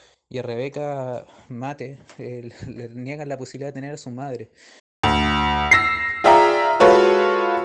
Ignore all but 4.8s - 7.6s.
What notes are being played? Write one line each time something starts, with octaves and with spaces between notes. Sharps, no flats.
D2
E6 A#6 C7
F4 G#4 D5 E5 G5 A#5
G#3 F4 F#4 A4 B4 C#5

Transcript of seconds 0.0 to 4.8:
Y a Rebeca Mate le niegan la posibilidad de tener a su madre.